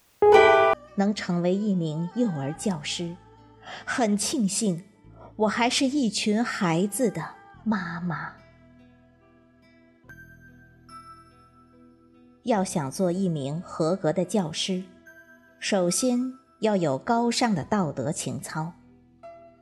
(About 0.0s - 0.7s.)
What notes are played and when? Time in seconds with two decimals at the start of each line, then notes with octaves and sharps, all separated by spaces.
0.22 G#4
0.32 E4 G4 A4 B4